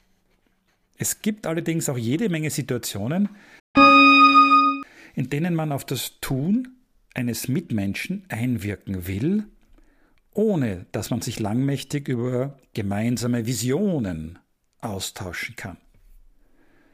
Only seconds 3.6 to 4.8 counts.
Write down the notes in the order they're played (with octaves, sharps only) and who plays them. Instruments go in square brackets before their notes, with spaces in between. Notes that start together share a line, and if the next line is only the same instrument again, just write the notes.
[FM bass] C#4 [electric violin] D#6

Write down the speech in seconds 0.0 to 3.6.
Es gibt allerdings auch jede Menge Situationen,